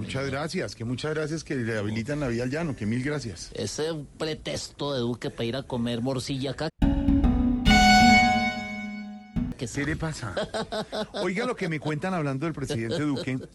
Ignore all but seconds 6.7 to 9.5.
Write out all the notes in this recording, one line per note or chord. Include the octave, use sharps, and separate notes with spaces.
C#4
C#4
B3
G#3 F#5
A#3
G#3
B3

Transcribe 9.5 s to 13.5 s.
Que ¿Qué le pasa? Oiga lo que me cuentan hablando del presidente Duque,